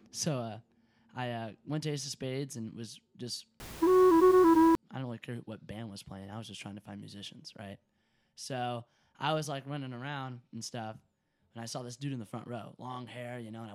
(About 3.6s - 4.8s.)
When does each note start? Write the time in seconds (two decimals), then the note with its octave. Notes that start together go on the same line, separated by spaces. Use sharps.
3.82 E4
3.87 F#4
4.11 E4
4.21 F#4
4.32 F#4
4.44 E4
4.56 E4